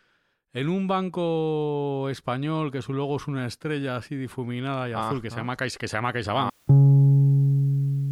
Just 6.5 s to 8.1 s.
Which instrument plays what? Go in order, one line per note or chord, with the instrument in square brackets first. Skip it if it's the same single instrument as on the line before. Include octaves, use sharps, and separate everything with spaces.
[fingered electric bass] C#3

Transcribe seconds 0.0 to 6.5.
En un banco español que su logo es una estrella así difuminada y azul que se llama, Caixa- que se llama CaixaBank.